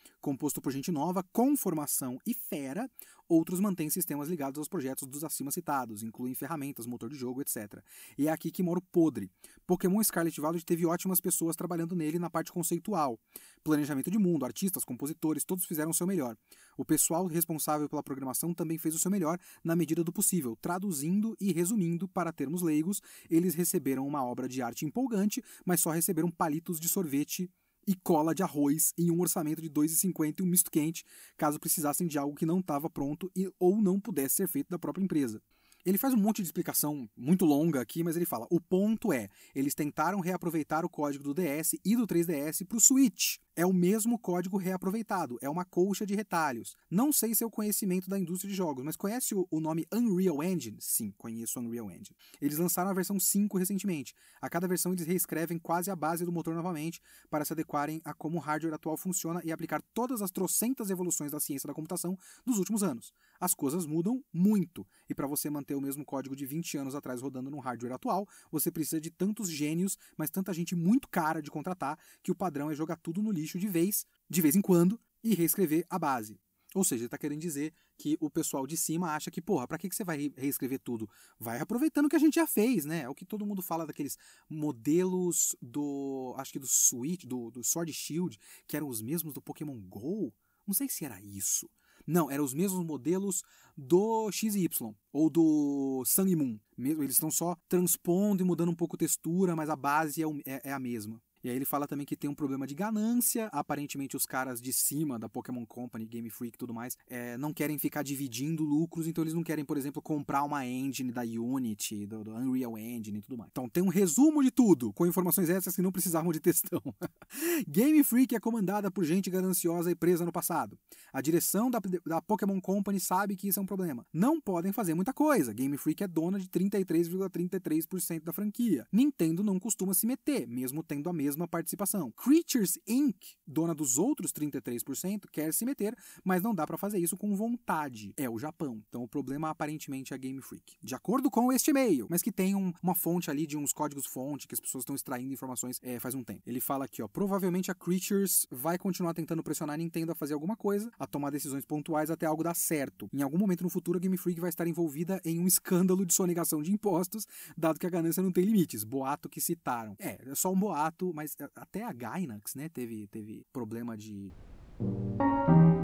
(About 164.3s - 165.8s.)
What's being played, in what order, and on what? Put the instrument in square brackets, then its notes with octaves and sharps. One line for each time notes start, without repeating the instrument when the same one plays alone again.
[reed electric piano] G2 A#2
C#4 A#5
[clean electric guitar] E2 [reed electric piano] D#4 G4